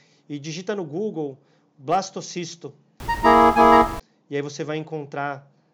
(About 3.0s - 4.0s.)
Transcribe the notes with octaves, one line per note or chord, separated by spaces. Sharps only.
A#5
A#3 E4 G#4 A#5
A#3 E4 G#4 G#5
A#5